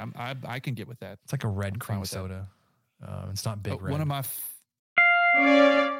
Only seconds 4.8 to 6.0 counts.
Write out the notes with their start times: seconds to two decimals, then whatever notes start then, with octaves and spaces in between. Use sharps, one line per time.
4.98 F5
5.38 C#4 D5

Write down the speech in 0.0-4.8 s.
I'm I I can get with that. It's like a red I'm cream soda. Um, it's not big Uh, red. One of my f-